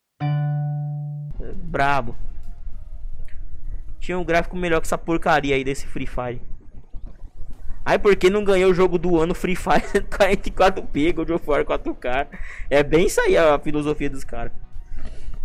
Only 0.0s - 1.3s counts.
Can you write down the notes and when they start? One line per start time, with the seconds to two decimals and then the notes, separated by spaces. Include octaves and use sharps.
0.20 D3 F#5 F#6 A6 D7